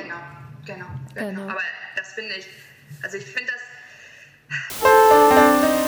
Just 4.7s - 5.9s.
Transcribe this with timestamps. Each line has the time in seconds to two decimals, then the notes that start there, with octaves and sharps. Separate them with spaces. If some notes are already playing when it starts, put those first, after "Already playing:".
4.84 A4 C5
5.11 D4
5.31 C4
5.37 D4
5.63 D#4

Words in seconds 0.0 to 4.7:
Genau, genau, genau, Genau. Aber das finde ich, also ich finde das,